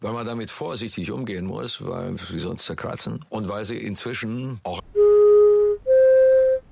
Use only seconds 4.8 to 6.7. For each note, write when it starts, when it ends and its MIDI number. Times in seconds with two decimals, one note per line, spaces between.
4.96 5.72 68
5.87 6.54 72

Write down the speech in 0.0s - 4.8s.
weil man damit vorsichtig umgehen muss, weil sie sonst zerkratzen und weil sie inzwischen auch